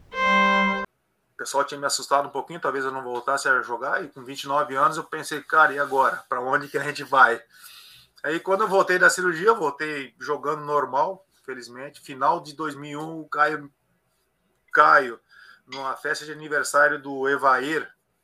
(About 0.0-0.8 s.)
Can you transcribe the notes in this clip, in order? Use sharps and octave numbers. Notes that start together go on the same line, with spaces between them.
G3 C5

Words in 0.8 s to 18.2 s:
o pessoal tinha me assustado um pouquinho, talvez eu não voltasse a jogar. E com 29 anos eu pensei, cara, e agora? Para onde que a gente vai? Aí quando eu voltei da cirurgia, eu voltei jogando normal, felizmente. Final de 2001, o Caio, Caio numa festa de aniversário do Evair.